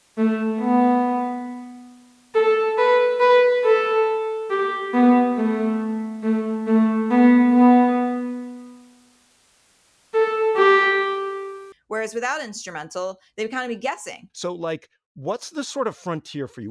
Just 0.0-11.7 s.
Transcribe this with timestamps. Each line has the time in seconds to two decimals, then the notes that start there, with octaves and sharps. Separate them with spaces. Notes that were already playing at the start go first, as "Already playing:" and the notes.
0.18 A3
0.60 B3
2.35 A4
2.78 B4
3.20 B4
3.64 A4
4.50 G4
4.93 B3
5.37 A3
6.23 A3
6.67 A3
7.11 B3
7.53 B3
10.14 A4
10.56 G4